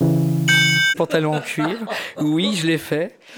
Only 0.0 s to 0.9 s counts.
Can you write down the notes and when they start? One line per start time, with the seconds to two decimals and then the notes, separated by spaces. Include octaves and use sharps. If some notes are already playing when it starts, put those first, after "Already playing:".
0.01 C#3 E3
0.48 G6 C#7 F#7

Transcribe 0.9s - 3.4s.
pantalons en cuir. Oui, je l'ai fait,